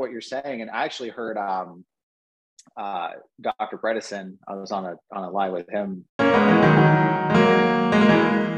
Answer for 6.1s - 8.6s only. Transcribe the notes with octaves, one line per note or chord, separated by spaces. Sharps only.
A#3 C#4
G#3 B3
E3 G#3
D#3 F#3
D#3 F#3
G#3
F#3 A#3
G#3
A#3
E3 G#3